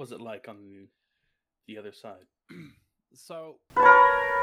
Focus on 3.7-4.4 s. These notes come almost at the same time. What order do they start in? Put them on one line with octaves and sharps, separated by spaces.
B4 A5 C#5 A#4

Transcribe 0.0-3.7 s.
was it like on the other side? So